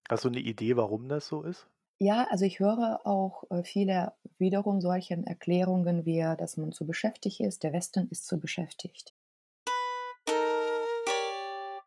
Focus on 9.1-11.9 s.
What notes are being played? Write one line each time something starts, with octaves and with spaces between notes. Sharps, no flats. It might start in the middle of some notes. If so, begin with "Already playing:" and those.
B4
D#4 A4 A#4
G4 C#5 D5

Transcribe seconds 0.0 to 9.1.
Hast du eine Idee, warum das so ist? Ja, also ich höre auch äh, viele wiederum solchen Erklärungen wie, dass man zu beschäftigt ist. Der Westen ist zu beschäftigt.